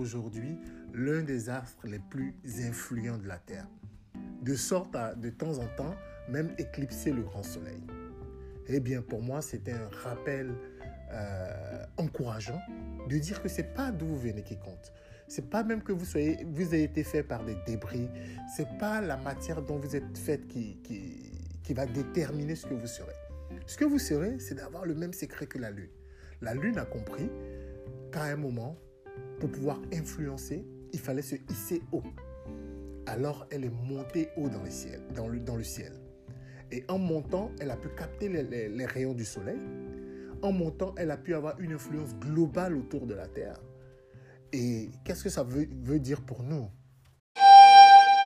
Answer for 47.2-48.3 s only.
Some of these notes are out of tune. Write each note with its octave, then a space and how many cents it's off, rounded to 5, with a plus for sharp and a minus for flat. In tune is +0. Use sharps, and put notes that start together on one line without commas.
G5 +20